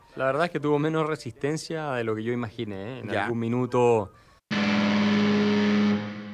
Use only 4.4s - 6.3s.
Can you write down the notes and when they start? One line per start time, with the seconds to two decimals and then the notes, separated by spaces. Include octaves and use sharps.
4.52 G#2 D4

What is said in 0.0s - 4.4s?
La verdad es que tuvo menos resistencia de lo que yo imaginé. ¿eh? En algún minuto